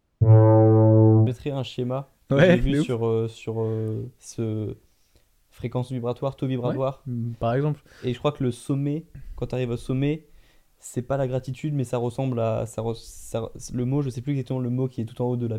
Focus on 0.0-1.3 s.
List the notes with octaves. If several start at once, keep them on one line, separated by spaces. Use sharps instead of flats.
A2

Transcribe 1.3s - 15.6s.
mettrai un schéma que j'ai vu sur, euh, sur euh, ce fréquence vibratoire, taux vibratoire. Par exemple. Et je crois que le sommet, quand tu arrives au sommet, c'est pas la gratitude, mais ça ressemble à. Ça, le mot, je sais plus exactement le mot qui est tout en haut de la